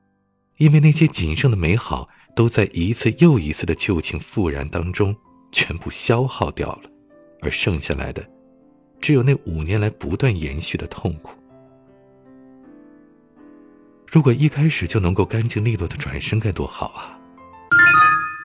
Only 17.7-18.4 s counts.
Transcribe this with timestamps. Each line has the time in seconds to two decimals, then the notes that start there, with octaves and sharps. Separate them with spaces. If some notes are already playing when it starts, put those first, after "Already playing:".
17.71 F6
17.79 A6
17.86 D#7
17.94 D#6
18.01 G#6